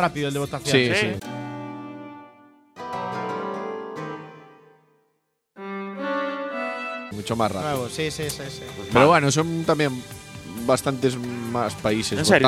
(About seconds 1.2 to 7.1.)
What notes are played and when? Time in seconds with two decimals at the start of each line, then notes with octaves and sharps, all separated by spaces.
1.21 G#2 B2 D4
2.76 B3 E4 G4 D#5
2.92 B2 F#3 G4 E5 F#5
3.12 A3 B3 D#4 F4 A#4
3.29 G3 B3 C#4
3.54 A3 G#4
3.96 D#3 C4 G4 A4 B4 D#5
5.57 G3
5.96 C#4 D4
6.50 B3 E5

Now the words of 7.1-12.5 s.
mucho más rápido. Nuevo, sí, sí, sí, sí. Pero bueno, son también bastantes más países. En serio,